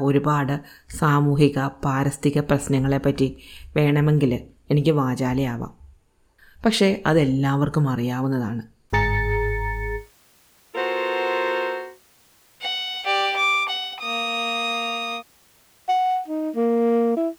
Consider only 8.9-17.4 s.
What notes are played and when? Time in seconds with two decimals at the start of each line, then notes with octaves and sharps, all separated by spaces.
8.93 G1 G#2 G#4 A#5 A6 C#7
10.75 B3 F4 F#4 A4 A#4 C5
12.61 F#5
13.05 G4 D5
13.36 D6
13.69 F#5
14.01 A#3 D#6
15.89 F#5
16.28 D#4
16.56 A#3
17.17 E4